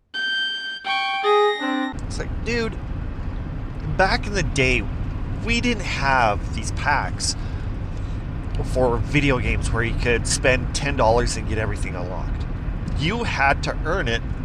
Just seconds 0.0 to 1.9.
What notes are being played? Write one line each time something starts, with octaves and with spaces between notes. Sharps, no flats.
G6
G5 C#6
G#4 A#6
C4 D4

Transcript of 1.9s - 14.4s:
It's like, dude, back in the day, we didn't have these packs for video games where you could spend $10 and get everything unlocked. You had to earn it